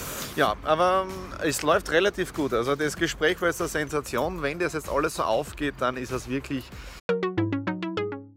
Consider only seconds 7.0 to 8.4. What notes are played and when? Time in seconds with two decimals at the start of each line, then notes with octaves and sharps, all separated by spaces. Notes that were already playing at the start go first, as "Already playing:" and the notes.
7.09 F#3 A#4
7.23 F#4
7.38 G#2 E4
7.53 C#4
7.67 F#3 D#4
7.83 E4
7.97 G#2 G#4
8.12 C#4